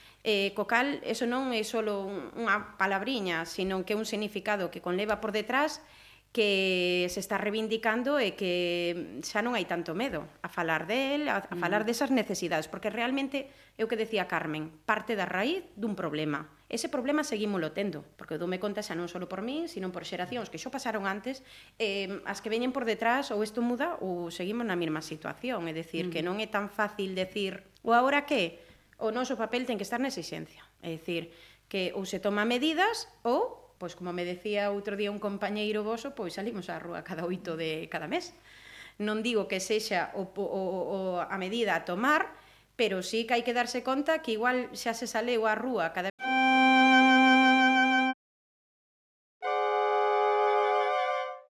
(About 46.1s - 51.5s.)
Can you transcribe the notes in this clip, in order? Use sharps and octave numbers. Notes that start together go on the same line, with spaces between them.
C4 G5
G#4 C5 D5 F#5